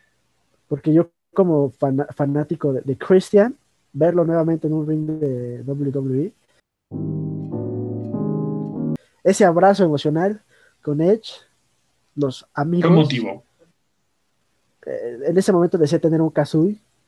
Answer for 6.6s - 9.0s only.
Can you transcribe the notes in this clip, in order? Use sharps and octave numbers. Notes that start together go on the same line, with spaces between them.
G#2 D#3 G3 C4 E4
A2 F#3 B3 D4 F4
C3 D#3 G#3 C#4
D#3 F#3 A#3 C#4